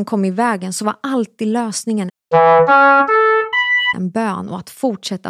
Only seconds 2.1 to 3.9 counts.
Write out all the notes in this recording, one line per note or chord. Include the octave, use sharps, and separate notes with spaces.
E3
C#4
A4
B5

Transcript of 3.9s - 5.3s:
en bön och att fortsätta